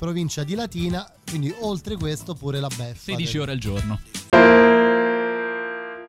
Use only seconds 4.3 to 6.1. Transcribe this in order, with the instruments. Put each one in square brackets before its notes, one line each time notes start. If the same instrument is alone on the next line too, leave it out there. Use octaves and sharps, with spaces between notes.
[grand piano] F3 A#3 E4 C5